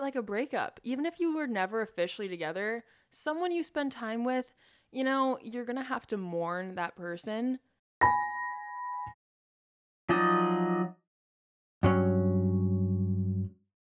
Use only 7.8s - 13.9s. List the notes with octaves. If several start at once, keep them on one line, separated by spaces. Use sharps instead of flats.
G#5 B5 A#6
F3 F#3 D#4 D5 D#5
G2 F#3 C#4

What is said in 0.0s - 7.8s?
like a breakup. Even if you were never officially together, someone you spend time with, you know, you're going to have to mourn that person.